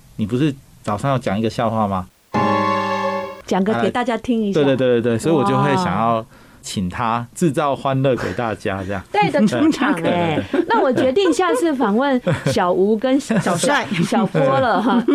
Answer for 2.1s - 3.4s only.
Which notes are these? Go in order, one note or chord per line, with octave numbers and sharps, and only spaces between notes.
G#2 G3 C#5 A5 C6